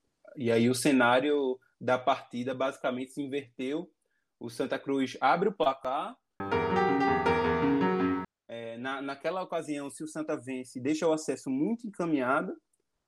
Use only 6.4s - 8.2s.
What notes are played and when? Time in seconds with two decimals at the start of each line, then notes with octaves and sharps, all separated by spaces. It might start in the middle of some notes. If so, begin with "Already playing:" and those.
Already playing: G2
6.51 E2 A#4
6.70 F#3
6.76 G4
6.88 C#3
7.00 G4
7.07 E2
7.26 E2 A#4
7.44 E2
7.62 C#3
7.81 F#3
7.99 F#2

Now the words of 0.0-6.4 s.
E aí o cenário da partida basicamente se inverteu. O Santa Cruz abre o placar.